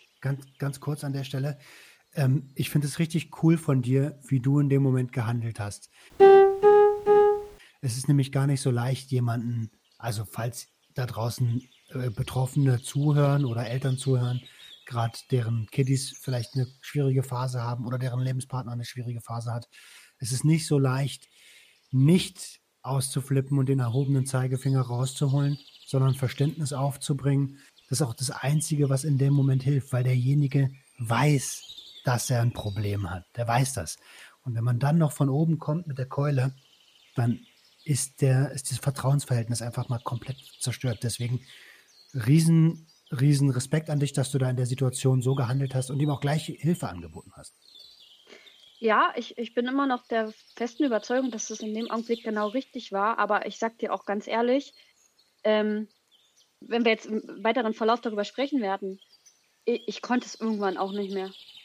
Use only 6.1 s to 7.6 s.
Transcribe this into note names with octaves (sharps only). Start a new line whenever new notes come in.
G4
G#4
G#4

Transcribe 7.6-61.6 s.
Es ist nämlich gar nicht so leicht, jemanden, also falls da draußen äh, Betroffene zuhören oder Eltern zuhören, gerade deren Kiddies vielleicht eine schwierige Phase haben oder deren Lebenspartner eine schwierige Phase hat. Es ist nicht so leicht, nicht auszuflippen und den erhobenen Zeigefinger rauszuholen, sondern Verständnis aufzubringen. Das ist auch das Einzige, was in dem Moment hilft, weil derjenige weiß, dass er ein Problem hat. Der weiß das. Und wenn man dann noch von oben kommt mit der Keule, dann ist der, ist das Vertrauensverhältnis einfach mal komplett zerstört. Deswegen riesen, riesen Respekt an dich, dass du da in der Situation so gehandelt hast und ihm auch gleich Hilfe angeboten hast. Ja, ich, ich bin immer noch der festen Überzeugung, dass es in dem Augenblick genau richtig war. Aber ich sag dir auch ganz ehrlich, ähm, wenn wir jetzt im weiteren Verlauf darüber sprechen werden, ich, ich konnte es irgendwann auch nicht mehr.